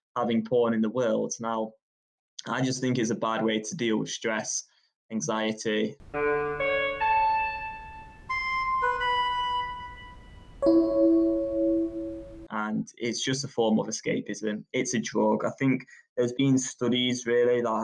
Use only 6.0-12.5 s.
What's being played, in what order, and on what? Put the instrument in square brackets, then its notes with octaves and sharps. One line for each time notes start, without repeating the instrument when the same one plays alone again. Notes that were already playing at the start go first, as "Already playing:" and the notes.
[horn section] D3
C#5
A5
[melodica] C6
B4
B5
[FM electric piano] E4 C#5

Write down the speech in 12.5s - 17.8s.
and it's just a form of escapism. It's a drug. I think there's been studies really that